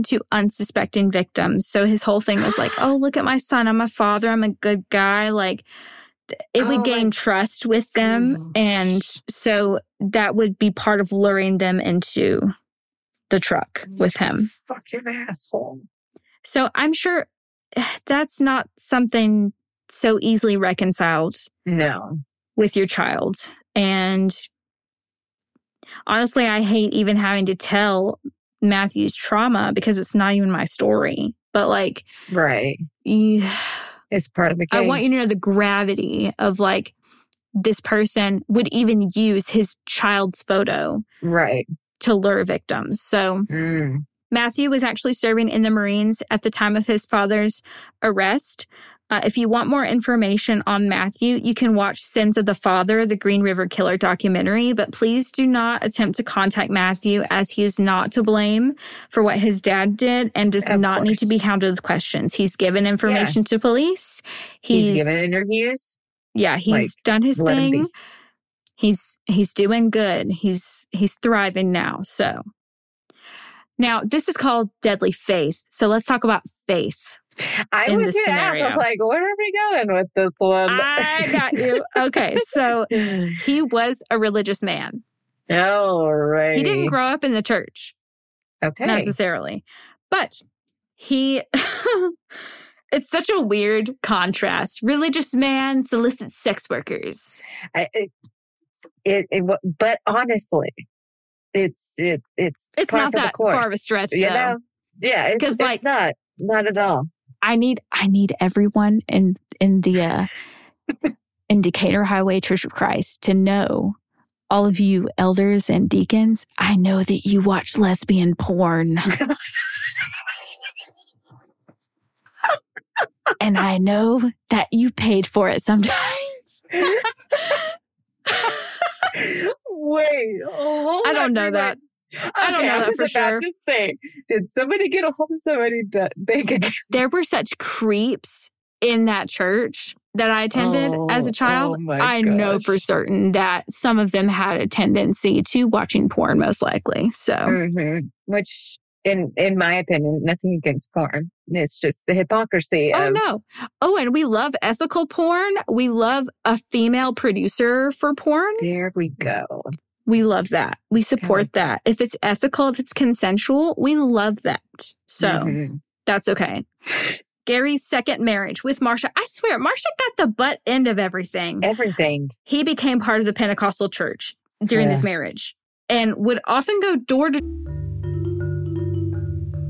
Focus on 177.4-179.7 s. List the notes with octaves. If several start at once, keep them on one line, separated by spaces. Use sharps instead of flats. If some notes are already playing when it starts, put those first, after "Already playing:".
Already playing: D2 E4
G2 D3
G2 D3 F4
E4
F4
G2 D3
E4
G2 D3 F4
E4
E2 D3
D3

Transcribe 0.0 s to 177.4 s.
to unsuspecting victims. So his whole thing was like, oh, look at my son. I'm a father. I'm a good guy. Like, it Oh would my gain trust with them. gosh. And so that would be part of luring them into the truck with him. Fucking asshole. So I'm sure that's not something so easily reconciled No. with your child. And honestly, I hate even having to tell Matthew's trauma because it's not even my story. But like, Right. you, It's part of the case. I want you to know the gravity of like this person would even use his child's photo Right. to lure victims. So Mm. Matthew was actually serving in the Marines at the time of his father's arrest. Uh, if you want more information on Matthew, you can watch Sins of the Father, the Green River Killer documentary, but please do not attempt to contact Matthew as he is not to blame for what his dad did and does Of not need to be hounded with questions. He's given information to police. He's, He's, given interviews. yeah, he's like, done his let him be. thing. He's he's doing good. He's he's thriving now. So now this is called deadly faith. So let's talk about faith. I was going to ask, I was like, where are we going with this one? I got you. Okay, so he was a religious man. All right. He didn't grow up in the church Okay. necessarily, but he. it's such a weird contrast. Religious man solicits sex workers. I, it, it, it, but honestly, it's, it, it's, It's not that course. far of a stretch, You though. know? Yeah. It's, 'Cause, it's like- not, not at all. I need I need everyone in in the uh, in Decatur Highway Church of Christ to know all of you elders and deacons. I know that you watch lesbian porn. and I know that you paid for it sometimes. Wait, I don't know that. I don't know that was for about sure. to say, did somebody get a hold of somebody's ba- bank account? There were such creeps in that church that I attended as Oh, a child. oh I know for certain that some of them had a tendency to watching porn, most likely. So, Mhm. Which, in in my opinion, nothing against porn. It's just the hypocrisy oh of no. Oh, and we love ethical porn. We love a female producer for porn. there we go. We love that. We support that. If it's ethical, if it's consensual, we love that. So Mhm. that's okay. Gary's second marriage with Marcia. I swear, Marcia got the butt end of everything. everything. he became part of the Pentecostal church during this marriage and would often go door to